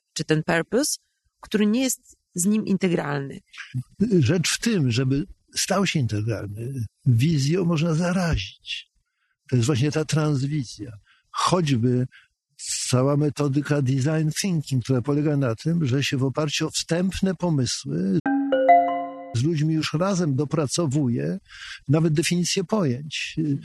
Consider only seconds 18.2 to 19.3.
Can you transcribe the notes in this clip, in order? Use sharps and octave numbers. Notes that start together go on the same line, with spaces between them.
C#4
C5
F5
C6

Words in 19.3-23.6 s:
z ludźmi już razem dopracowuje nawet definicję pojęć,